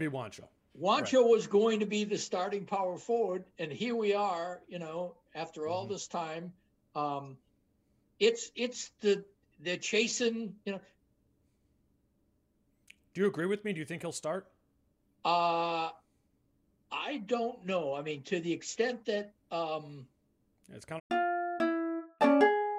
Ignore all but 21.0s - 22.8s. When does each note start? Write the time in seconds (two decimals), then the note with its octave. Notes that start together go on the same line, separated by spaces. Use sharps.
21.11 F4
21.60 E4
22.21 C#4 G#4 D5 A5
22.41 G#4